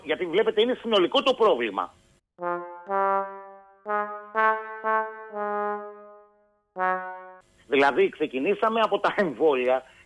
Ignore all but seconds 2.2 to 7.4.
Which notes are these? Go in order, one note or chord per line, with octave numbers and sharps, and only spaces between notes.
F3
G3
G#3
A3
A3
G#3
F#3